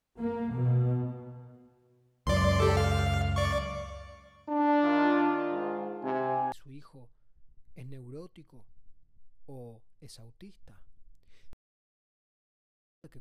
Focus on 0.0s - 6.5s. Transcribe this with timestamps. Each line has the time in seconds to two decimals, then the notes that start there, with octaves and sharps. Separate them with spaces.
0.20 A#3
0.55 B2
2.27 C#2 F#2 D5 C6
2.60 G4 A4
2.77 F5
3.36 D5 C#6
4.49 D4
4.84 D#3 F4
5.52 G#2
6.03 C3 G#5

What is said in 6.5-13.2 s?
su hijo es neurótico o es autista? Que